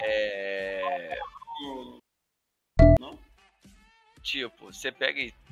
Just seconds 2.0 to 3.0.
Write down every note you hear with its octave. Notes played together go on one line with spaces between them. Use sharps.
E1 D4 E5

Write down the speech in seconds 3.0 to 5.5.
não? tipo, você pega